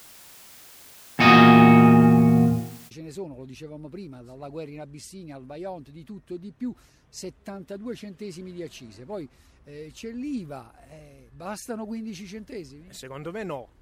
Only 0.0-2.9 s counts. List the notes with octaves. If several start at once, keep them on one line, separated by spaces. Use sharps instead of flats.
E2 A#2 F#4 D#5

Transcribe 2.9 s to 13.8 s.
ce ne sono, lo dicevamo prima, dalla guerra in Abissinia al Vajont, di tutto e di più, 72 centesimi di accise. Poi eh, c'è l'IVA, eh, bastano 15 centesimi? Secondo me no.